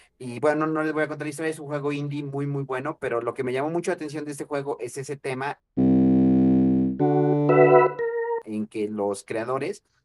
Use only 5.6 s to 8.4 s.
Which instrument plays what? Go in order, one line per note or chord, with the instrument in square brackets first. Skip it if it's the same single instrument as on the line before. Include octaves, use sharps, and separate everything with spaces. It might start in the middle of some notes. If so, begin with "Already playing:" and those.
[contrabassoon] C2
[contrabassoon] D3 [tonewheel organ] F#4
[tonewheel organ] F#4 B4 E5
A#4